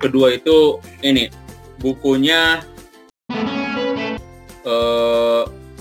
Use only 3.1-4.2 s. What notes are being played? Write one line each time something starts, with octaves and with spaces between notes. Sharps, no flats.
A3 B3
C#4
B4
A3